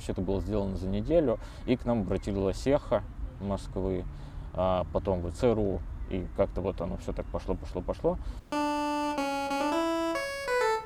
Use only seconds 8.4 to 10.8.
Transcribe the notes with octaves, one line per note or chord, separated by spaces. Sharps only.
D4
C#4
C#4
D4
E4
C#5
B4
A4